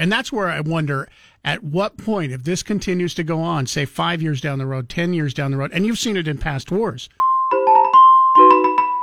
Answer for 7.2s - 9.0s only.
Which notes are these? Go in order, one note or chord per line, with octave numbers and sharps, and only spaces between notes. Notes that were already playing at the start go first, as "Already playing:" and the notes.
Already playing: C6
E4 G4 C5 B5
A5
A#5
B5
C6
D#4 F#4 B4 C6
B5
B5
B5